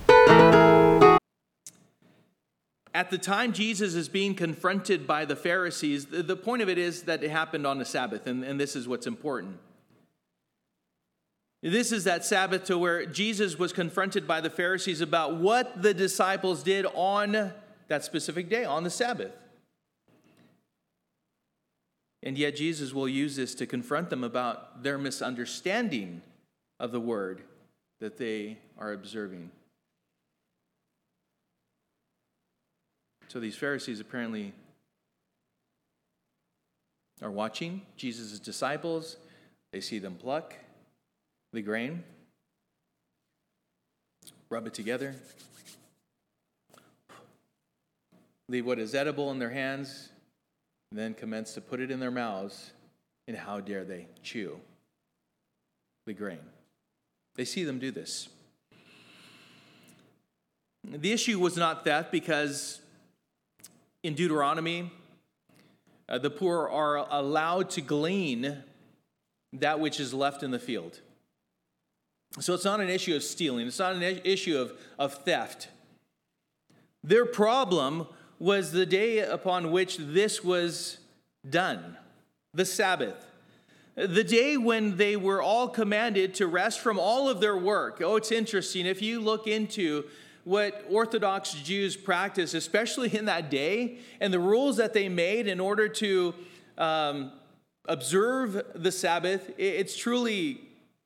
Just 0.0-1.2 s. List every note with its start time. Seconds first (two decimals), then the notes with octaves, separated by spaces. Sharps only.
0.09 A4 B4
0.27 A2 E3 A3 A#4
0.39 B4
0.52 G#4 A#4
1.01 F#4 G#4